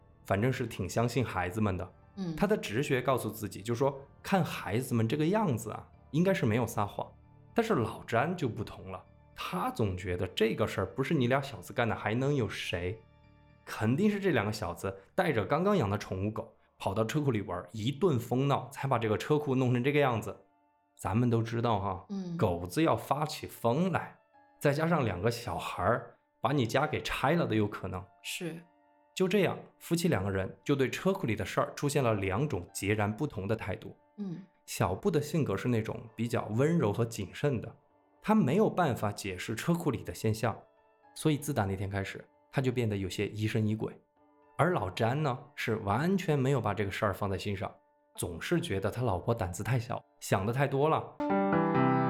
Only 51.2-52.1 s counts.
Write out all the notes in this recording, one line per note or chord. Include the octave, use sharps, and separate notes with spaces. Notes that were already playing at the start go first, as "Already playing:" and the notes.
Already playing: D4
G3
E3
C3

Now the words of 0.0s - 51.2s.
反正是挺相信孩子们的，嗯，她的直觉告诉自己，就说看孩子们这个样子啊，应该是没有撒谎。但是老詹就不同了，他总觉得这个事儿不是你俩小子干的，还能有谁？肯定是这两个小子带着刚刚养的宠物狗跑到车库里玩，一顿疯闹，才把这个车库弄成这个样子。咱们都知道哈，嗯，狗子要发起疯来，再加上两个小孩儿把你家给拆了都有可能。是，就这样，夫妻两个人就对车库里的事儿出现了两种截然不同的态度。嗯，小布的性格是那种比较温柔和谨慎的，他没有办法解释车库里的现象，所以自打那天开始，他就变得有些疑神疑鬼。而老詹呢，是完全没有把这个事儿放在心上，总是觉得他老婆胆子太小，想的太多了。